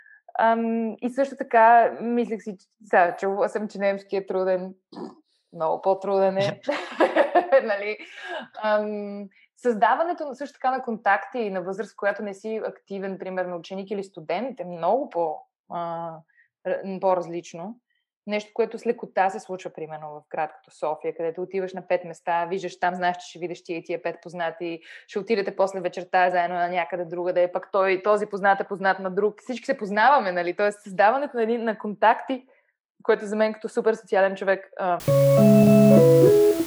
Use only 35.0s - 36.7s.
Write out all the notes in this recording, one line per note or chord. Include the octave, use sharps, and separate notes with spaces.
C#3 C#5
G#3 E5
C#3 E5
C#5
E4 B4
F#4
E4 G#4